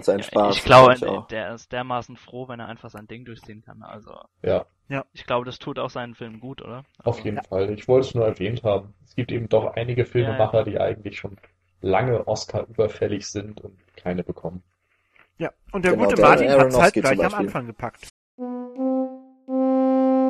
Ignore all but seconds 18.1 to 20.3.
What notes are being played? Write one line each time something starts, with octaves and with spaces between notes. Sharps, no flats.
B3
C4
C4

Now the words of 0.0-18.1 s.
seinen ja, Spaß. ich glaube, ich der ist dermaßen froh, wenn er einfach sein Ding durchziehen kann. Also, Ja, ich glaube, das tut auch seinen Film gut, oder? auf Also, jeden Fall. Ich wollte es nur erwähnt haben. Es gibt eben doch einige Filmemacher, die eigentlich schon lange Oscar überfällig sind und keine bekommen. Ja, und der Genau, gute der Martin hat's halt Aronofsky gleich am. Anfang gepackt.